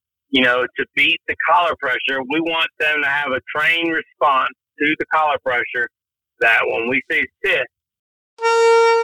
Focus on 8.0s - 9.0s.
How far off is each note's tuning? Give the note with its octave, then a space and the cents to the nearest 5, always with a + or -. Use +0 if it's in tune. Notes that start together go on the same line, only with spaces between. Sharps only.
A#4 -25